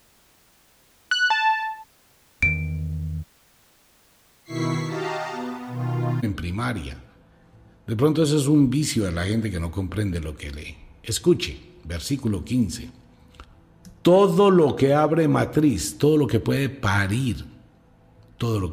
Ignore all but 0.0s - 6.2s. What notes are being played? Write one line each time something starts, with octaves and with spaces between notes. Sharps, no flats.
F#6
A5
E2 D#3 D7
B2 D#3 E4 C#6 B6 C7
F#4 G4 D#5 F5 A5 A#5
B3
B2 D#3 F4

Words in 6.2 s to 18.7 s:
en primaria. De pronto ese es un vicio de la gente que no comprende lo que lee. Escuche, versículo 15. Todo lo que abre matriz, todo lo que puede parir, todo lo